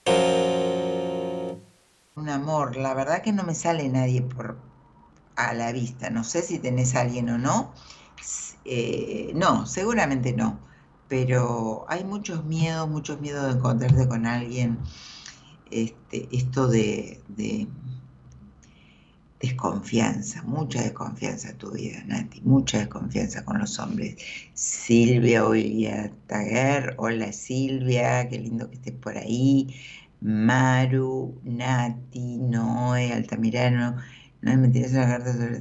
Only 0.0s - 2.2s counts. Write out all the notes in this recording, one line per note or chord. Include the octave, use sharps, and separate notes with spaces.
F#2 A#2 F3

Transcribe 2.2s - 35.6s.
un amor. La verdad que no me sale nadie por a la vista. No sé si tenés a alguien o no. Eh, no, seguramente no. Pero hay muchos miedos, muchos miedos de encontrarte con alguien. Este, esto de, de desconfianza, mucha desconfianza en tu vida, Nati, mucha desconfianza con los hombres. Silvia Olivia Taguer, hola Silvia, qué lindo que estés por ahí. Maru, Nati, Noé, Altamirano, no me tienes una carta sobre el